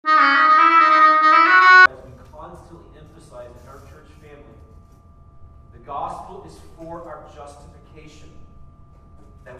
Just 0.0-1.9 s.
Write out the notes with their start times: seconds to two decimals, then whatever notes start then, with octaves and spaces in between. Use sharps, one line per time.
0.07 D#4
0.20 C#4
0.35 D#4
0.48 D#4
0.58 E4
0.70 E4
0.80 D#4
0.90 D#4
1.00 D#4
1.22 D#4
1.32 E4
1.46 F#4
1.61 F#4